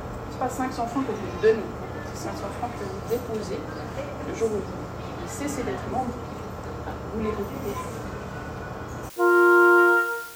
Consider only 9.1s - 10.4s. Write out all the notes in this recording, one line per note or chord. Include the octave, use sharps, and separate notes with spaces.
F4 A#4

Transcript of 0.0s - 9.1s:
Ce n'est pas 500 francs que vous donnez, c'est 500 francs que vous déposez le jour où vous cessez d'être membre. Vous les récupérez.